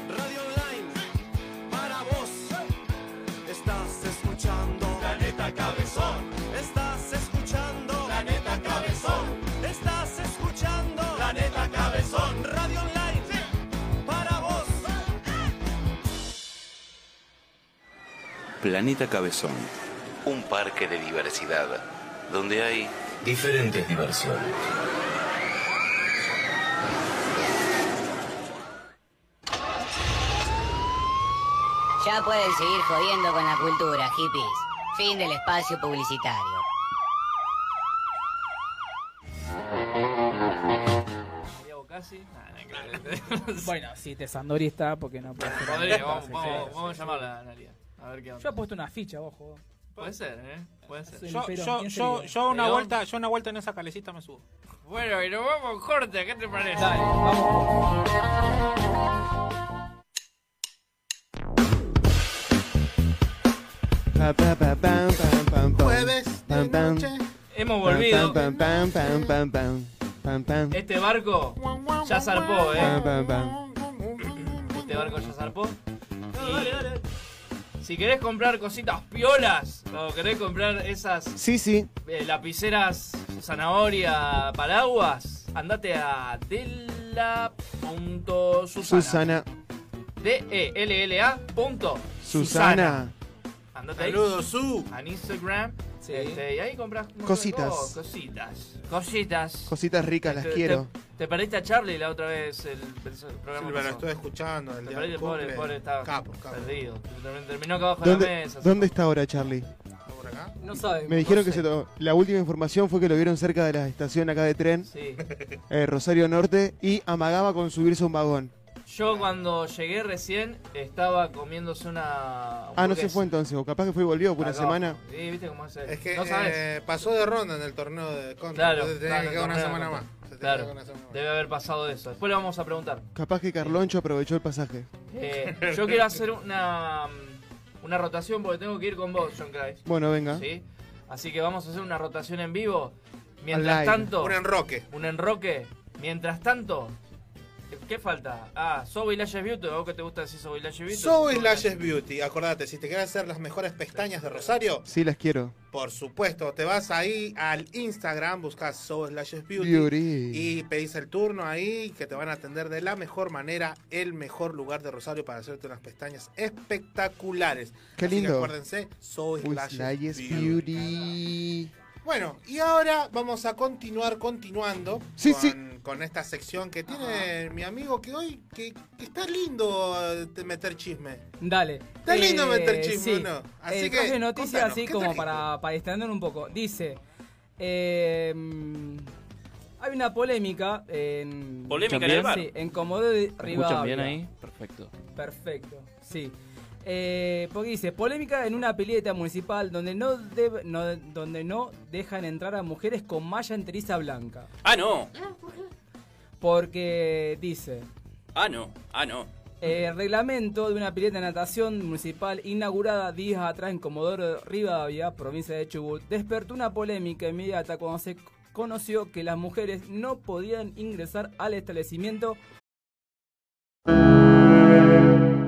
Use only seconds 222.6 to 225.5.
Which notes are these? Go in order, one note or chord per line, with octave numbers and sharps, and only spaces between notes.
C#2 E3